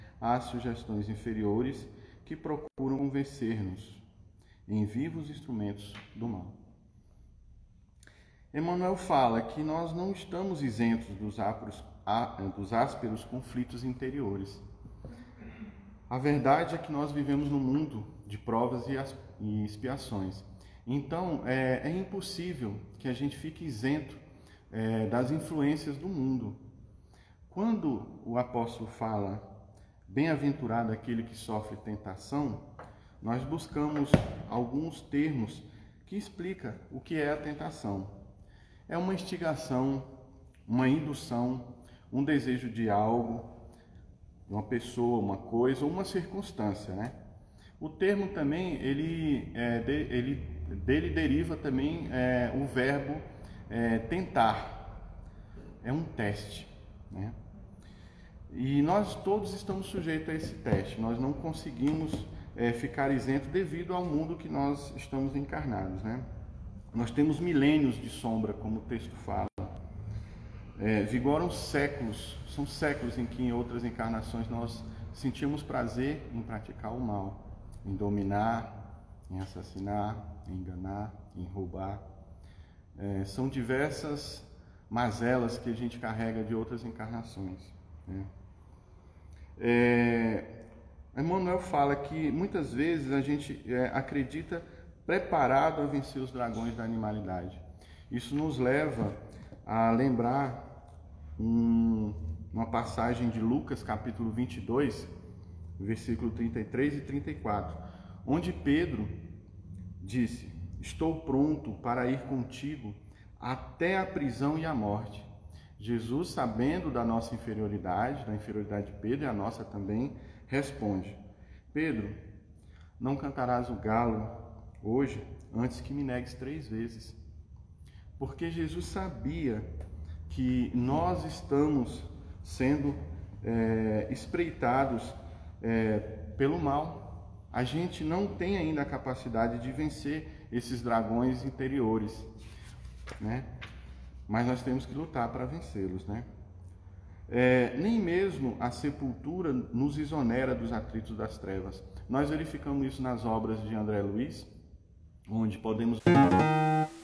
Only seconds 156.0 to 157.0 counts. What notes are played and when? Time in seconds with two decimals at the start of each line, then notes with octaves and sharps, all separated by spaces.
156.06 F3
156.15 C#3
156.23 F2
156.31 F#2
156.39 D#3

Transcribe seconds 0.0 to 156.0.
às sugestões inferiores que procuram convencer-nos em vivos instrumentos do mal. Emmanuel fala que nós não estamos isentos dos, ásperos, dos ásperos conflitos interiores a verdade é que nós vivemos num mundo de provas e expiações. Então, é, é impossível que a gente fique isento é, das influências do mundo. Quando o apóstolo fala, bem-aventurado aquele que sofre tentação, nós buscamos alguns termos que explica o que é a tentação. É uma instigação, uma indução, um desejo de algo, uma pessoa, uma coisa ou uma circunstância, né? O termo também, ele, é, de, ele dele deriva também é, o verbo é, tentar. É um teste, né? E nós todos estamos sujeitos a esse teste. Nós não conseguimos é, ficar isentos devido ao mundo que nós estamos encarnados, né? nós temos milênios de sombra, como o texto fala. É, vigoram séculos, são séculos em que em outras encarnações nós sentimos prazer em praticar o mal, em dominar, em assassinar, em enganar, em roubar. É, são diversas mazelas que a gente carrega de outras encarnações. Né? É, Emmanuel fala que muitas vezes a gente é, acredita preparado a vencer os dragões da animalidade. Isso nos leva a lembrar um, uma passagem de Lucas, capítulo 22, versículo 33 e 34, onde Pedro disse: Estou pronto para ir contigo até a prisão e a morte. Jesus, sabendo da nossa inferioridade, da inferioridade de Pedro e a nossa também, responde: Pedro, não cantarás o galo hoje antes que me negues três vezes. Porque Jesus sabia que nós estamos sendo é, espreitados é, pelo mal. A gente não tem ainda a capacidade de vencer esses dragões interiores, né? Mas nós temos que lutar para vencê-los, né? É, nem mesmo a sepultura nos exonera dos atritos das trevas. Nós verificamos isso nas obras de André Luiz, onde podemos